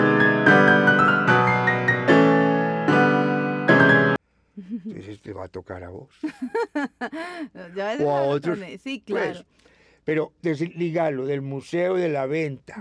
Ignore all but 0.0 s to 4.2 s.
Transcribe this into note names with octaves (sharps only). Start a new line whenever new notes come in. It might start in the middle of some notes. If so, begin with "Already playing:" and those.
Already playing: C3 D#3 G#3 B3 G#6 A6
G#6
D3 G3 B3 G6
G6
F#6
E6
F6
B2 F#3 B3 F#6
C7
A#6
A#6
E3 A3 C#4 A6
D3 G3 B3
C3 E3 G#3 C#4 G#6
G6
G#6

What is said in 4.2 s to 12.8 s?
Entonces te va a tocar a vos. o a otros. Sí, claro. Pues, pero desligarlo del museo de la venta.